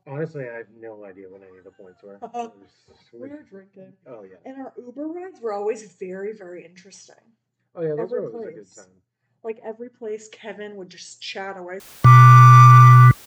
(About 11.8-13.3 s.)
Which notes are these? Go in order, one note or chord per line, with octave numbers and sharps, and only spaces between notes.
B2 D6